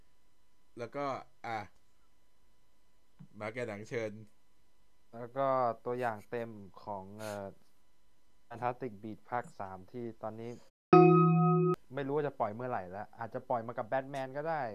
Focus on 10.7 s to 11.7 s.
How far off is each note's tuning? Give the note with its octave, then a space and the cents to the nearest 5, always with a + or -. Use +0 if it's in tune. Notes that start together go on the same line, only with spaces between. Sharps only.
E3 +0 F#4 -35 D#6 +25